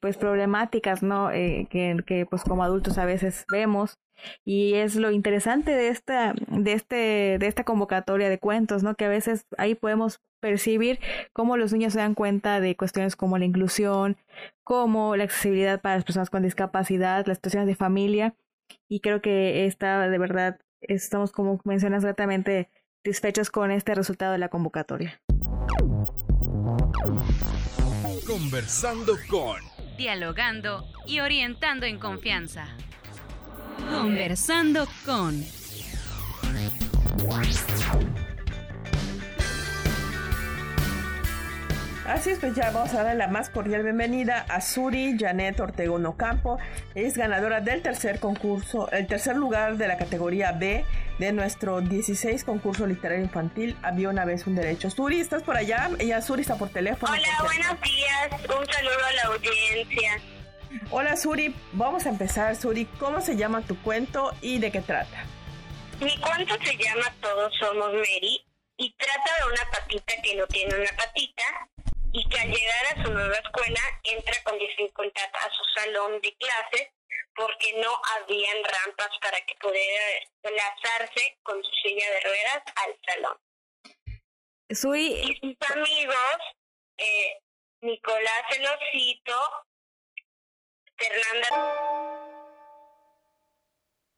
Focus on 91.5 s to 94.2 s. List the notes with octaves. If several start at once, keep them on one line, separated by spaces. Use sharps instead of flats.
D#4 D5 A5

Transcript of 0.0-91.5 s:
pues problemáticas, ¿no? Eh, que, que, pues como adultos a veces vemos. Y es lo interesante de esta, de este, de esta convocatoria de cuentos, ¿no? Que a veces ahí podemos percibir cómo los niños se dan cuenta de cuestiones como la inclusión, como la accesibilidad para las personas con discapacidad, las situaciones de familia. Y creo que está de verdad estamos, como mencionas exactamente, satisfechos con este resultado de la convocatoria. Conversando con... Dialogando y orientando en confianza. Conversando con... Es, pues ya vamos a darle la más cordial bienvenida a Suri Janet Ortega Campo. Es ganadora del tercer concurso, el tercer lugar de la categoría B de nuestro 16 concurso literario infantil. Había una vez un derecho. Suri, ¿estás por allá? Ella, Suri, está por teléfono. Hola, buenos días. Un saludo a la audiencia. Hola, Suri. Vamos a empezar, Suri. ¿Cómo se llama tu cuento y de qué trata? Mi cuento se llama Todos somos Mary y trata de una patita que no tiene una patita y que al llegar a su nueva escuela entra con dificultad a su salón de clases porque no habían rampas para que pudiera enlazarse con su silla de ruedas al salón. Soy... Y sus amigos, eh, Nicolás el Osito, Fernanda